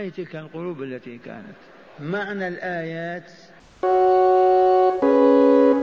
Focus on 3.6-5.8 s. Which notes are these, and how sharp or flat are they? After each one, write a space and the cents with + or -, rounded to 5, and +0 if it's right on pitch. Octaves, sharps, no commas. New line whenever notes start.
F#4 +0 C#5 +0
C#4 +0 G#4 +0 B4 +0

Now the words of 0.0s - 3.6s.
هي تلك القلوب التي كانت؟ معنى الآيات